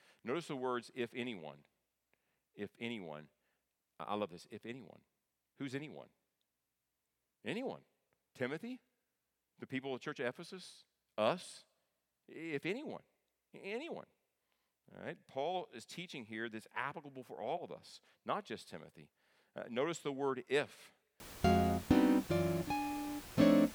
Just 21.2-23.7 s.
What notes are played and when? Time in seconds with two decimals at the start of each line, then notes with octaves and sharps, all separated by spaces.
21.44 F2 G#3 F#4 F5
21.90 G3 B3 C4 D4 D#4 F#4
22.29 F#2 E3 F4 D5
22.67 D4 G#5
23.37 F3 A3 C4 D4 D#4 C#5